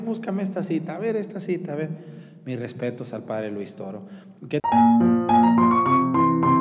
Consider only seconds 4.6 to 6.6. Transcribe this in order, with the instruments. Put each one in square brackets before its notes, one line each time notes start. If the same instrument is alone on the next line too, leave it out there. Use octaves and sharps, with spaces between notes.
[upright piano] A#5
A#2 G#5
F3
A#2 G#5
A#5
F3 C6
C#6
C3 C#6
E3 C6
C3 C6